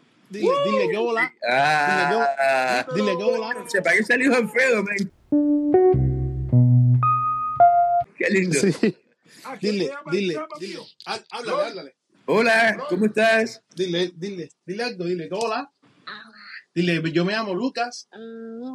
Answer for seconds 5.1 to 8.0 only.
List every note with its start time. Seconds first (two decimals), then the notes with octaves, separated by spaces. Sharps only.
5.32 D4
5.74 F#4
5.94 C2
6.53 B2
7.03 D#6
7.60 F5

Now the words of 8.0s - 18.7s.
Qué lindo. Sí. ¿A quién Dile, dile, dile. Háblale, háblale. Hola, ¿cómo estás? Dile, dile, dile algo, dile que hola. Dile, yo me llamo Lucas.